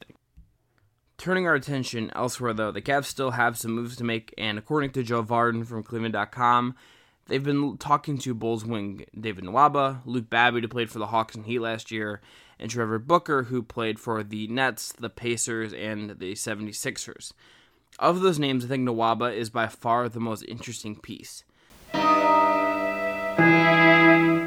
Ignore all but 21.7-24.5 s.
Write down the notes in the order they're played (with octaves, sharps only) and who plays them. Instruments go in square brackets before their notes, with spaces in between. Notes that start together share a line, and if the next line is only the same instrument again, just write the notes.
[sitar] G2 D#4 [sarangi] E5
[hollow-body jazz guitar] E3 [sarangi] E4 [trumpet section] G#4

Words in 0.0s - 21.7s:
thing. Turning our attention elsewhere, though, the Cavs still have some moves to make, and according to Joe Vardon from Cleveland.com, they've been talking to Bulls wing David Nwaba, Luke Babbitt, who played for the Hawks and Heat last year, and Trevor Booker, who played for the Nets, the Pacers, and the 76ers. Of those names, I think Nwaba is by far the most interesting piece.